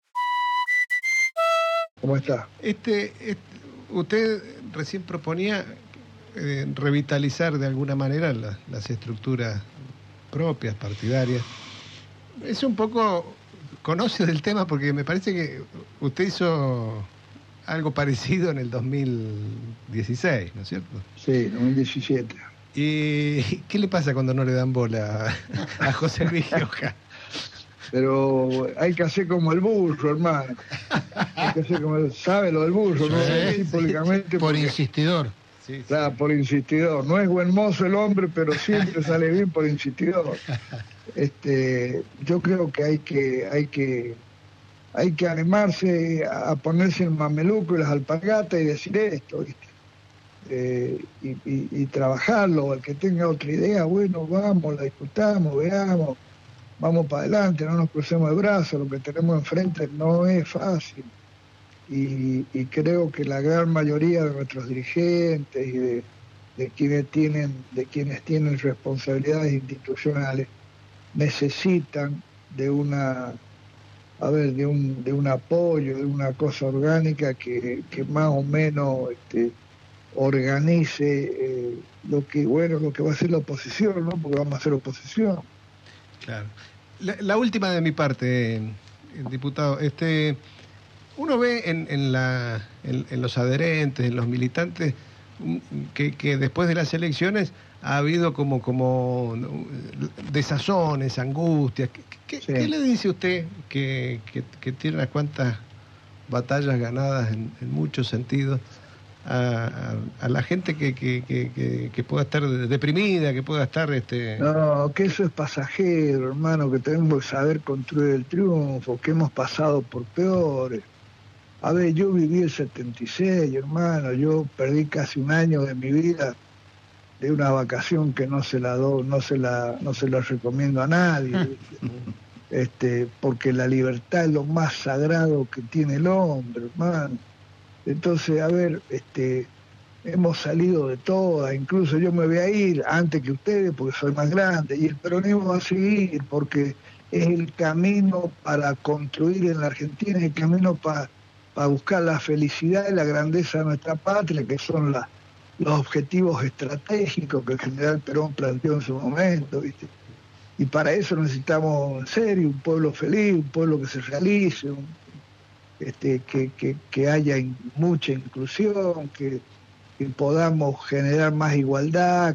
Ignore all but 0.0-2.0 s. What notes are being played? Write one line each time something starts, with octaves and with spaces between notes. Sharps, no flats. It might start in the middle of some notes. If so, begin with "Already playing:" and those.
B5
B6
B6
C7
E5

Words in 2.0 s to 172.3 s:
¿Cómo está? Este, usted recién proponía eh, revitalizar de alguna manera las estructuras propias, partidarias. Es un poco conoce del tema porque me parece que usted hizo algo parecido en el 2016, ¿no es cierto? Sí, 2017. ¿Y qué le pasa cuando no le dan bola a José Luis Gioja? Pero hay que hacer como el burro, hermano. Hay que hacer como el, ¿Sabe lo del burro? ¿no? Sí, públicamente por insistidor. Sí, claro, por insistidor. No es buen mozo el hombre, pero siempre sale bien por insistidor. Este, yo creo que hay que, hay que, hay que animarse a ponerse el mameluco y las alpargatas y decir esto, ¿viste? Eh, y, trabajarlo. El que tenga otra idea, bueno, vamos, la discutamos, veamos, vamos para adelante, no nos crucemos de brazos, lo que tenemos enfrente no es fácil. Y, creo que la gran mayoría de nuestros dirigentes y de, quienes tienen, de quienes tienen responsabilidades institucionales necesitan de una a ver, de un, de un apoyo, de una cosa orgánica que, que más o menos este, organice eh, lo que bueno lo que va a ser la oposición, ¿no? Porque vamos a hacer oposición. Claro. La, última de mi parte, diputado, este uno ve en, en, la, en, los adherentes, en los militantes, que, que, después de las elecciones ha habido como, como desazones, angustias. ¿Qué, le dice usted que, que, tiene unas cuantas batallas ganadas en, muchos sentidos a, la gente que, que, pueda estar deprimida, que pueda estar... este No, que eso es pasajero, hermano, que tenemos que saber construir el triunfo, que hemos pasado por peores. A ver, yo viví el 76, hermano, yo perdí casi un año de mi vida de una vacación que no se la do, no se la, no se la recomiendo a nadie, este, porque la libertad es lo más sagrado que tiene el hombre, hermano. Entonces, a ver, este, hemos salido de todas, incluso yo me voy a ir antes que ustedes porque soy más grande, y el peronismo va a seguir porque es el camino para construir en la Argentina, el camino para, para buscar la felicidad y la grandeza de nuestra patria, que son los objetivos estratégicos que el general Perón planteó en su momento, ¿viste? Y para eso necesitamos, en serio, un pueblo feliz, un pueblo que se realice, este, que, haya mucha inclusión, que, podamos generar más igualdad,